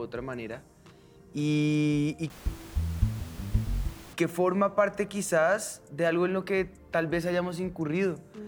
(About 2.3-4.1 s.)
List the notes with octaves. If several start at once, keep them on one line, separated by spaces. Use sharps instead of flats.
E4
E2
A2
E2
G2
A2
F#1
E4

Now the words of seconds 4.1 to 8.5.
que forma parte quizás de algo en lo que tal vez hayamos incurrido